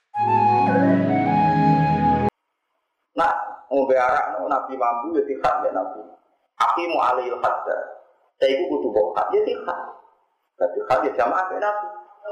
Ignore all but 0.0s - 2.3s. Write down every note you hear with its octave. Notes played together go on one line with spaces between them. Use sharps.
A2 G#3 B3 F#4 G#5
A5
G#5
C#3 F#3 C#4 E4
B4
C#5
D#5
E3 G#3 B3 D#4 E5
F#5
E2 D#3 G#3 C#4 G#5
E2 B2 G#3 B3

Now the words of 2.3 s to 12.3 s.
Nah, ngombe arak Nabi mampu ya tihat ya Nabi. Akimu alil hadda. Saya itu kudu bokat ya tihat. Berarti had ya jamaah ya Nabi.